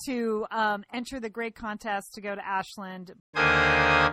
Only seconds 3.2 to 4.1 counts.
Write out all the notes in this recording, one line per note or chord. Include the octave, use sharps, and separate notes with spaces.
D#2 D3 A#3 C5 G#5 D#6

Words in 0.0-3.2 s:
to um, enter the great contest to go to Ashland,